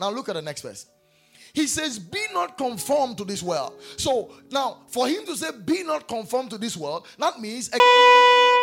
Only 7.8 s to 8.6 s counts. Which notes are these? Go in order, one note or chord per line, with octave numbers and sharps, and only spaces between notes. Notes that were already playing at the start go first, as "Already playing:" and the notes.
Already playing: B4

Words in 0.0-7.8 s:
Now look at the next verse. He says, Be not conformed to this world. So now, for him to say, Be not conformed to this world, that means a